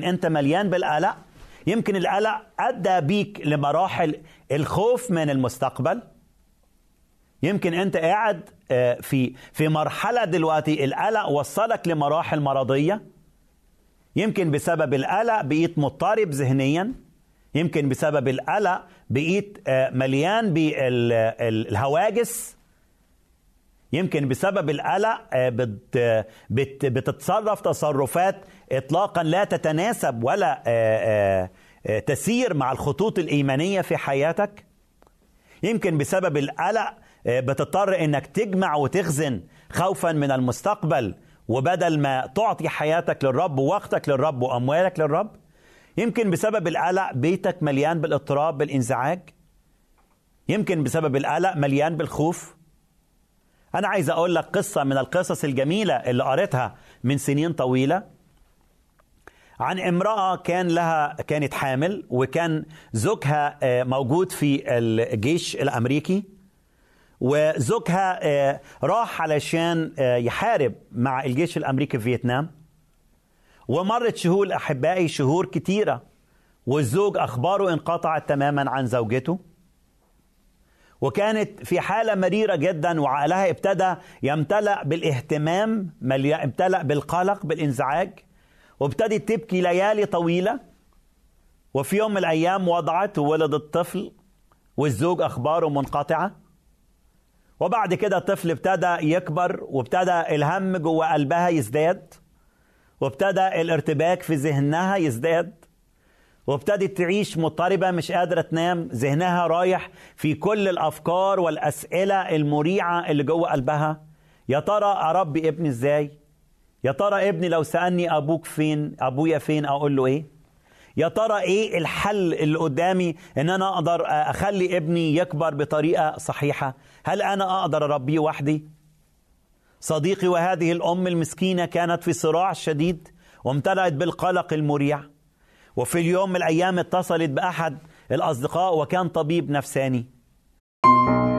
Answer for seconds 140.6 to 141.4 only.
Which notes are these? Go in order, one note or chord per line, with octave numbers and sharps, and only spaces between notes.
B2 C6
B1